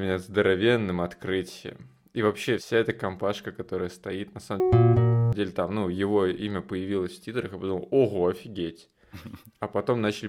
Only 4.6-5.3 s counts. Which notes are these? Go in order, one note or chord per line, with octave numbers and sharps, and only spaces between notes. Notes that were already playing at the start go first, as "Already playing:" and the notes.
Already playing: F#4
A#2
A#2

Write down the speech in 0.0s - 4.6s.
меня здоровенным открытием. И вообще вся эта компашка, которая стоит, на самом